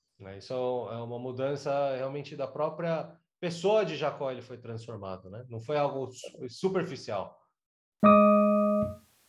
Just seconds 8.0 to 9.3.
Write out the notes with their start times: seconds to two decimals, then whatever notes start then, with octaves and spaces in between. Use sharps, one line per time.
8.03 G#3 D#5 D6 D#6